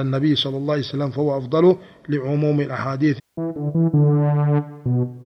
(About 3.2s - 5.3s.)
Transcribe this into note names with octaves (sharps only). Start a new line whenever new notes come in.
E3
D3
E3
D3
B2